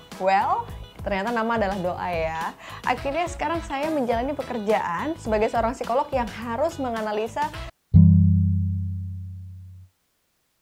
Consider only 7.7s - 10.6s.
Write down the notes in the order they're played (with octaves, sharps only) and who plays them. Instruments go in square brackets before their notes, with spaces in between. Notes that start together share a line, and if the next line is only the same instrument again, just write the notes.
[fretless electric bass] F#2 E3 G3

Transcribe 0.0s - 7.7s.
Well, ternyata nama adalah doa ya. Akhirnya sekarang saya menjalani pekerjaan sebagai seorang psikolog yang harus menganalisa